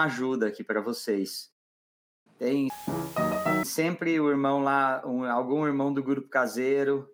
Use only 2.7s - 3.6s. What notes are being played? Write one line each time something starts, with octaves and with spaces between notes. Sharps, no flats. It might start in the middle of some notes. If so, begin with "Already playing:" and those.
Already playing: G#5
C#2 C#3 E3
D#2 D#3 F#3 D#5
D#5
D#3 F#3 E5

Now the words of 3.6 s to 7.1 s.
sempre o irmão lá, um, algum irmão do grupo caseiro,